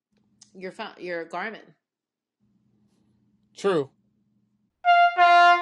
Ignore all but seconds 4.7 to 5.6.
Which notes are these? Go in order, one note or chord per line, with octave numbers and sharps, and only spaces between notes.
F5
F4